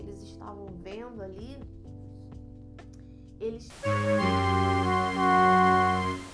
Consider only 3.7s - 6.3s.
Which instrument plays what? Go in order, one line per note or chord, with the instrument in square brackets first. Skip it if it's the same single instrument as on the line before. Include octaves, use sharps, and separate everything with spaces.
[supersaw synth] G#2 C#5
[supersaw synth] F#2 C6 [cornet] G4
[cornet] F#4
F#4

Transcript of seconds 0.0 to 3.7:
eles estavam vendo ali, eles